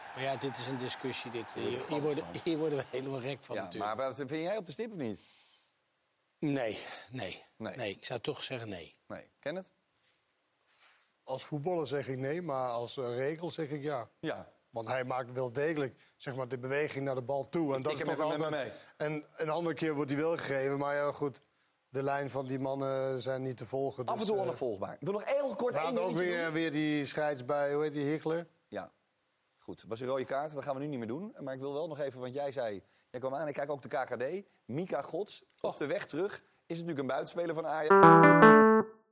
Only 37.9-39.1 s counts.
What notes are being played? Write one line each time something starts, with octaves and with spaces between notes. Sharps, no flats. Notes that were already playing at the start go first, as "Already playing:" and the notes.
Already playing: G3
E3
D4
A3